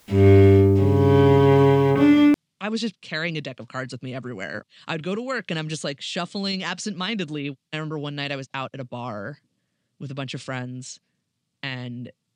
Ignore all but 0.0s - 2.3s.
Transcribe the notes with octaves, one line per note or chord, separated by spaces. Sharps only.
G2
C#3
D4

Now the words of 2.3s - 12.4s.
I was just carrying a deck of cards with me everywhere. I'd go to work and I'm just like shuffling absentmindedly. I remember one night I was out at a bar with a bunch of friends and